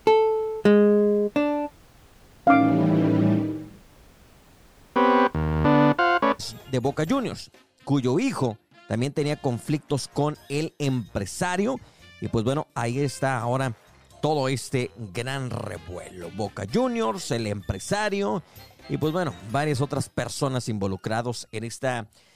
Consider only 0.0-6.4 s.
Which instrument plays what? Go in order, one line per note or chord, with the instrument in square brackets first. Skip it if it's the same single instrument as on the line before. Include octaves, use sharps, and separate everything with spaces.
[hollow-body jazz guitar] A4
G#3
D4
[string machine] A2 E3 G3 [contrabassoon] D#3 [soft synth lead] C#4 [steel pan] F5 D6
[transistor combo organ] B3 C4 G4 B4 C#5
D#2
D3 B3 D4
F4 C5 F5 F#5
A3 C#4 B4 C#5 D5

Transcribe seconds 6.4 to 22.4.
de Boca Juniors, cuyo hijo también tenía conflictos con el empresario. Y pues bueno, ahí está ahora todo este gran revuelo. Boca Juniors, el empresario y pues bueno, varias otras personas involucrados en esta